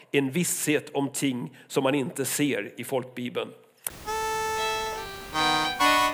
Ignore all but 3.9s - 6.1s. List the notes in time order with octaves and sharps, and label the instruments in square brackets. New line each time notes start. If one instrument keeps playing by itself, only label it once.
[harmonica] A4
[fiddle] E5
G4
[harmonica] D#3 [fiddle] B3 G5
[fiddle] D4 D#5 [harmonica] F#5 B5 C#6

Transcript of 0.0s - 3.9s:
En visshet om ting som man inte ser i folkbibeln.